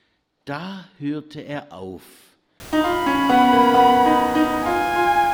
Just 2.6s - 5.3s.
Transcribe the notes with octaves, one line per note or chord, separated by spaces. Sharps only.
D#4
F4 B5
C#4
B3
A#3
B3
D#4
D#4
F4 G#5
F4